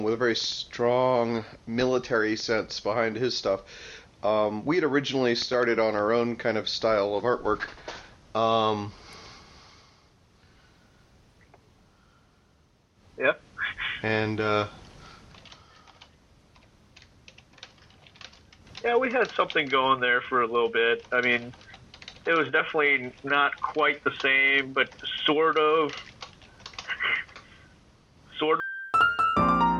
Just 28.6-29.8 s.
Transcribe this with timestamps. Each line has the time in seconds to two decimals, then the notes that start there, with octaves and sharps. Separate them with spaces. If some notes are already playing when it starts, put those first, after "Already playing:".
Already playing: G6
28.94 E6
29.01 F6
29.19 E6
29.36 A#1 A#2 F3 C4 D6
29.48 D6
29.61 A#5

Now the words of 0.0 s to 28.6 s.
with a very strong military sense behind his stuff. Um, we had originally started on our own kind of style of artwork. Um, Yep. and uh, Yeah, we had something going there for a little bit. I mean, it was definitely not quite the same, but sort of, sort